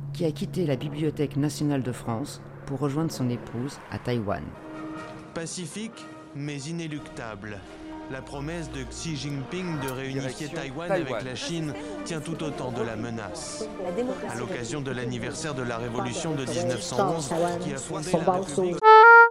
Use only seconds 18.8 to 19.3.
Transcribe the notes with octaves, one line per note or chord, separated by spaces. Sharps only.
A4
A#4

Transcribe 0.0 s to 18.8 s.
qui a quitté la Bibliothèque nationale de France pour rejoindre son épouse à Taïwan. Pacifique, mais inéluctable. La promesse de Xi Jinping de réunifier Taïwan, avec la Chine tient tout autant de la menace. À l'occasion de l'anniversaire de la révolution de 1911, qui a fondé la République de